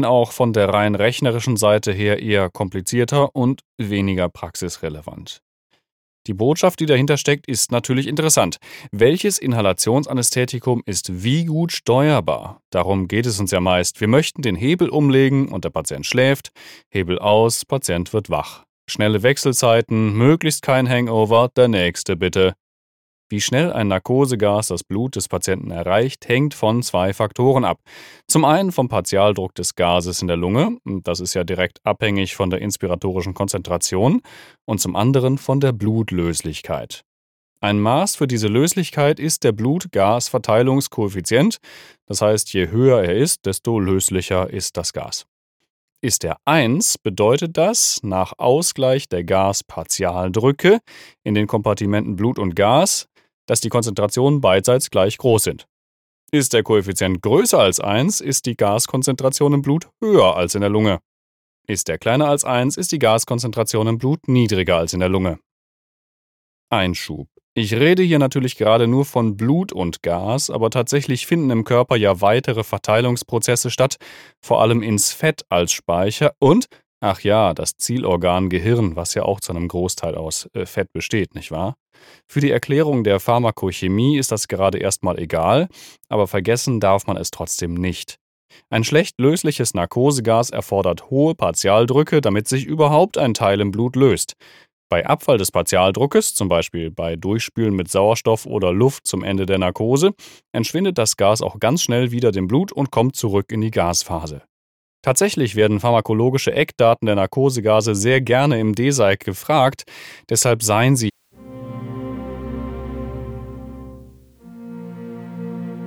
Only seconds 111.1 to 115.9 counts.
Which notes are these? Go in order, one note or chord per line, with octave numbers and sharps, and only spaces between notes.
C2 A#2 G3 C4
A#2 F3 A#3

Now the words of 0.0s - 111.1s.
auch von der rein rechnerischen Seite her eher komplizierter und weniger praxisrelevant. Die Botschaft, die dahinter steckt, ist natürlich interessant. Welches Inhalationsanästhetikum ist wie gut steuerbar? Darum geht es uns ja meist. Wir möchten den Hebel umlegen und der Patient schläft, Hebel aus, Patient wird wach. Schnelle Wechselzeiten, möglichst kein Hangover, der nächste bitte. Wie schnell ein Narkosegas das Blut des Patienten erreicht, hängt von zwei Faktoren ab. Zum einen vom Partialdruck des Gases in der Lunge, das ist ja direkt abhängig von der inspiratorischen Konzentration, und zum anderen von der Blutlöslichkeit. Ein Maß für diese Löslichkeit ist der Blut-Gas-Verteilungskoeffizient, das heißt, je höher er ist, desto löslicher ist das Gas. Ist er 1, bedeutet das nach Ausgleich der Gaspartialdrücke in den Kompartimenten Blut und Gas dass die Konzentrationen beidseits gleich groß sind. Ist der Koeffizient größer als 1, ist die Gaskonzentration im Blut höher als in der Lunge. Ist er kleiner als 1, ist die Gaskonzentration im Blut niedriger als in der Lunge. Einschub. Ich rede hier natürlich gerade nur von Blut und Gas, aber tatsächlich finden im Körper ja weitere Verteilungsprozesse statt, vor allem ins Fett als Speicher und Ach ja, das Zielorgan Gehirn, was ja auch zu einem Großteil aus äh, Fett besteht, nicht wahr? Für die Erklärung der Pharmakochemie ist das gerade erstmal egal, aber vergessen darf man es trotzdem nicht. Ein schlecht lösliches Narkosegas erfordert hohe Partialdrücke, damit sich überhaupt ein Teil im Blut löst. Bei Abfall des Partialdruckes, zum Beispiel bei Durchspülen mit Sauerstoff oder Luft zum Ende der Narkose, entschwindet das Gas auch ganz schnell wieder dem Blut und kommt zurück in die Gasphase. Tatsächlich werden pharmakologische Eckdaten der Narkosegase sehr gerne im DSEIC gefragt, deshalb seien sie